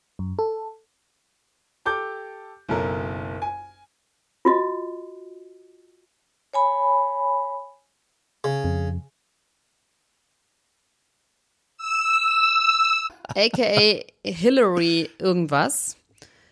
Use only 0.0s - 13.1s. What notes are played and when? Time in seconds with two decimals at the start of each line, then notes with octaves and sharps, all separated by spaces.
0.19 F#2
0.39 A4
1.85 G4 A4 D6 G6
2.69 F#1 B1 A4 A#4
3.42 G#5
4.45 F4 F#4 D#5
6.53 C#5 G#5 B5
8.44 C#3
8.64 F2
11.77 E6